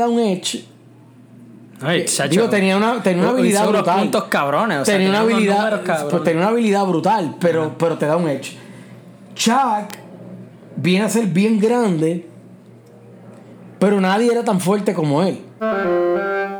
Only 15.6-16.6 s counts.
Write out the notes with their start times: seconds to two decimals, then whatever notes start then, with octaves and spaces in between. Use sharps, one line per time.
15.61 A3
15.73 G3
15.84 F3
16.15 G3